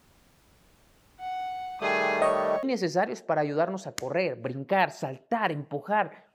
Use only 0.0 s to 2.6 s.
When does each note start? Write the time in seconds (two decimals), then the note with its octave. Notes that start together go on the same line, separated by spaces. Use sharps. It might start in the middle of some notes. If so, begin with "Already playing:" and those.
1.20 F#5
1.81 D#3 G3 A3 G#4 D#6
2.22 C#5 D#5